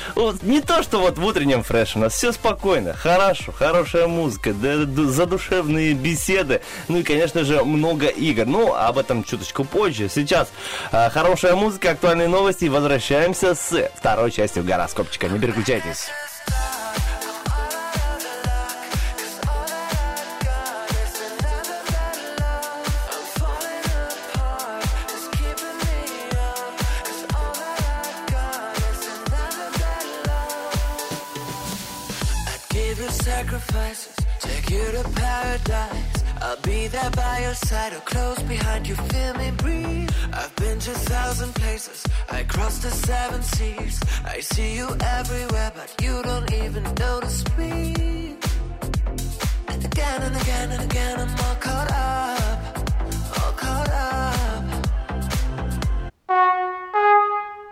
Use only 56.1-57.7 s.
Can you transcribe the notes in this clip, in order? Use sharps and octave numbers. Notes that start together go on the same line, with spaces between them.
F#4
G#4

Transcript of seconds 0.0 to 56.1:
Вот не то, что вот в утреннем фреш у нас все спокойно, хорошо, хорошая музыка, да, задушевные беседы, ну и, конечно же, много игр. Ну, об этом чуточку позже. Сейчас э, хорошая музыка, актуальные новости и возвращаемся с второй частью гороскопчика. Не переключайтесь. You to paradise. I'll be there by your side or close behind you, feel me breathe. I've been to a thousand places, I crossed the seven seas. I see you everywhere, but you don't even notice me. And again and again and again, I'm all caught up, all caught up.